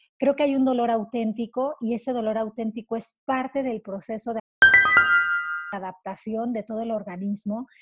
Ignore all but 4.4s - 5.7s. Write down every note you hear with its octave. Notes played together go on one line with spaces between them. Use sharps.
G6
B6
D#6
F6